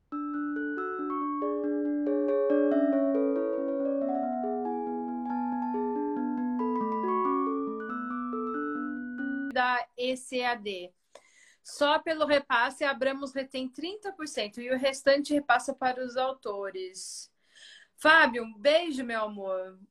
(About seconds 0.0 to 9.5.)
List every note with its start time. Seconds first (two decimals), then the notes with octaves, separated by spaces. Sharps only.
0.12 D4 E6
0.34 D4 F#6
0.56 A4 F#6
0.77 F#4 E6
0.99 D4
1.10 C#6
1.21 D4
1.42 G#4 D5
1.64 D4
1.85 D4
2.07 G#4 C#5
2.28 G#4 C#5
2.50 D4 D5
2.72 C#4 E5
2.93 C#4 C#5
3.15 A4 B4
3.36 E4 C#5
3.53 C#4 B4
3.68 C#5
3.80 C#4
3.85 D5
4.02 B3 E5
4.09 F#5
4.15 E5
4.23 B3
4.33 F#5
4.44 G#4
4.65 E4 G#5
4.87 B3
5.08 B3
5.26 G#5
5.30 B3 A5
5.52 B3
5.62 A5
5.74 G#4
5.95 D4
6.17 B3
6.38 B3
6.59 A4 B5
6.76 B5
6.81 A3
6.92 B5
7.03 F#4 C#6
7.25 C#4 D6
7.47 A4
7.67 A3
7.80 F#6
7.89 B3 E6
8.10 B3 D6
8.33 A4 E6
8.47 E6
8.54 D4 F#6
8.75 B3
8.97 B3
9.18 C#4 F#6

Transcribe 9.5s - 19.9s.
da ECAD. Só pelo repasse, a Abramos retém 30% e o restante repassa para os autores. Fábio, um beijo, meu amor.